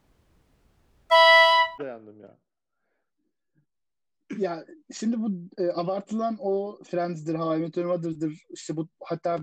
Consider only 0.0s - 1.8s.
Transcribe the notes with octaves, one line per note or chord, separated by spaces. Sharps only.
E5 B5